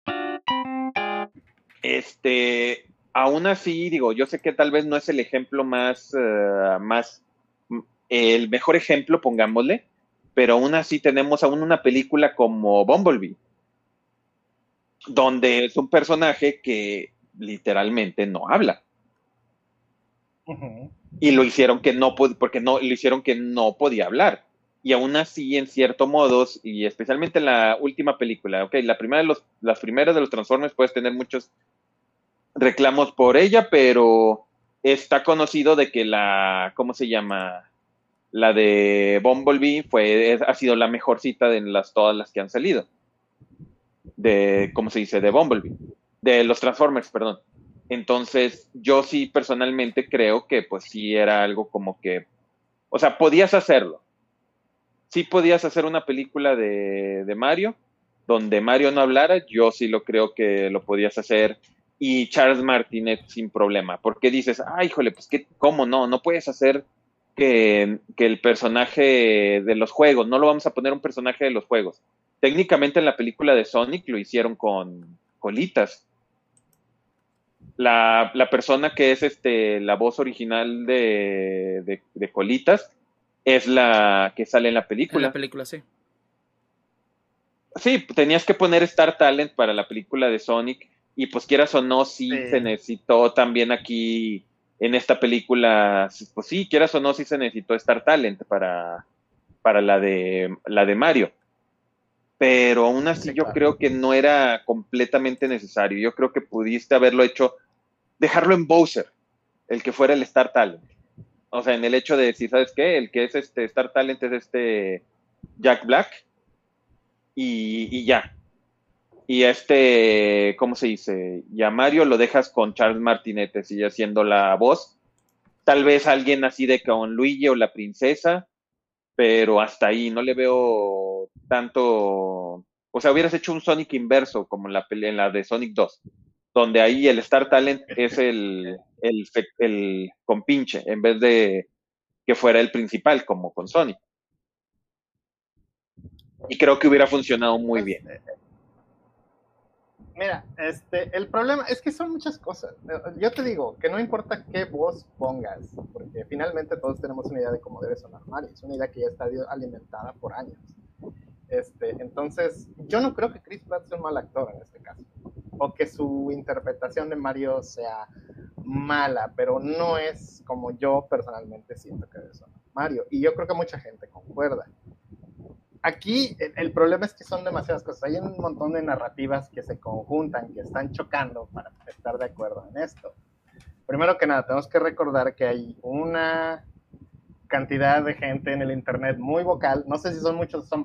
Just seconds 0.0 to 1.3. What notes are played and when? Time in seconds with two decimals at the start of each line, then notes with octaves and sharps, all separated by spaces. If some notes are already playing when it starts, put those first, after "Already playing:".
0.08 D4 F4 F#4
0.48 C4 B5
0.65 C4
0.96 G#3 F4 G#4 D5 G5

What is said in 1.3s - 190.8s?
Este, aún así, digo, yo sé que tal vez no es el ejemplo más, eh, más, mm, el mejor ejemplo, pongámosle, pero aún así tenemos aún una película como Bumblebee, donde es un personaje que literalmente no habla. Y lo hicieron que no, porque no, lo hicieron que no podía hablar. Y aún así, en cierto modos, y especialmente en la última película, ok, la primera de los, las primeras de los Transformers puedes tener muchos reclamos por ella, pero está conocido de que la, ¿cómo se llama? La de Bumblebee fue, ha sido la mejor cita de las, todas las que han salido. De, ¿cómo se dice? De Bumblebee. De los Transformers, perdón. Entonces, yo sí personalmente creo que pues sí era algo como que, o sea, podías hacerlo. Sí podías hacer una película de, de Mario, donde Mario no hablara, yo sí lo creo que lo podías hacer. Y Charles Martinet sin problema, porque dices, ay, híjole, pues que, ¿cómo no? No puedes hacer que, que el personaje de los juegos, no lo vamos a poner un personaje de los juegos. Técnicamente en la película de Sonic lo hicieron con colitas la, la persona que es este, la voz original de, de, de Colitas es la que sale en la En película. la película, sí. Sí, tenías que poner Star Talent para la película de Sonic y pues quieras o no, sí, Sí. se necesitó también aquí en esta película, pues sí, quieras o no, sí se necesitó Star Talent para, para la, de, la de Mario. Pero aún así Sí, yo creo que no era completamente necesario. Yo creo que pudiste haberlo hecho, dejarlo en Bowser, el que fuera el Star Talent. O sea, en el hecho de decir, ¿sabes qué? El que es este Star Talent es este Jack Black y, y ya. Y este, ¿cómo se dice? Y a Mario lo dejas con Charles Martinet, sigue haciendo la voz. Tal vez alguien así de con Luigi o la princesa, pero hasta ahí no le veo tanto. O sea, hubieras hecho un Sonic inverso, como en la, en la de Sonic 2, donde ahí el Star Talent es el, el, compinche, en vez de que fuera el principal, como con Sonic. Y creo que hubiera funcionado muy Pues, bien. Mira, este, el problema es que son muchas cosas. Yo te digo que no importa qué voz pongas, porque finalmente todos tenemos una idea de cómo debe sonar Mario. Es una idea que ya está alimentada por años. Este, entonces, yo no creo que Chris Pratt sea un mal actor en este caso, o que su interpretación de Mario sea mala, pero no es como yo personalmente siento que sonar Mario. Y yo creo que mucha gente concuerda aquí el, el problema es que son demasiadas cosas. Hay un montón de narrativas que se conjuntan, que están chocando para estar de acuerdo en esto. Primero que nada, tenemos que recordar que hay una cantidad de gente en el internet muy vocal, no sé si son muchos o son